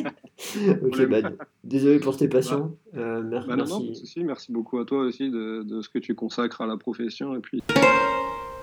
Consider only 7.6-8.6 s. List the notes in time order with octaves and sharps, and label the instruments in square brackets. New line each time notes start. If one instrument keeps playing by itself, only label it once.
[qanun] A#4
C#4
C5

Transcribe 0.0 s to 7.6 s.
ok, bah, désolé pour tes patients. Euh, bah, merci. merci beaucoup à toi aussi de, ce que tu consacres à la profession et puis